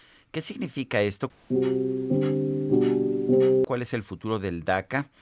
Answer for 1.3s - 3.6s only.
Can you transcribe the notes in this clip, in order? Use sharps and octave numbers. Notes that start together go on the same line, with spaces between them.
C3 G3 C4 F#4
D3 G3 C4
B2 G3 D4 F#4
C3 G3 C4